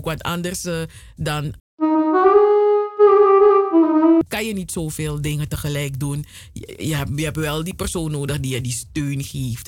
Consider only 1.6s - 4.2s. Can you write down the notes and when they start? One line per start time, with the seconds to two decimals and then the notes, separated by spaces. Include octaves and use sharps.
1.81 D#4
1.96 D#4
2.13 F#4
2.23 G4
2.33 G#4
2.99 G#4
3.08 G4
3.16 G#4
3.25 G4
3.41 G#4
3.50 G4
3.73 E4
3.83 D#4
3.94 D#4
4.04 E4